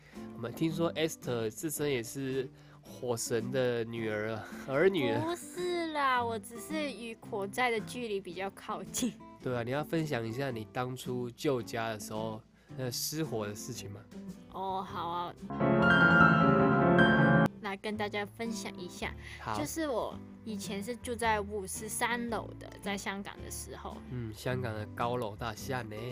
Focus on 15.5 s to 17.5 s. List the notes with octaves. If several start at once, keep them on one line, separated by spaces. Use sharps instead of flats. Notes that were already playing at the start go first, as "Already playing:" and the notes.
Already playing: C#2
C#3 F3 A3
F2 F6
G6
C#3 E3 A3 F6
F6
D2 E6
C#3 G3
C#2
C#3 F3 A3
D2 G6
C#3 E3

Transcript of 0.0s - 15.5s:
我们听说 Esther 自身也是 火神的女儿啊，儿女啊。不是啦，我只是与火灾的距离比较靠近。对啊，你要分享一下你当初旧家的时候那失火的事情吗？哦，好啊，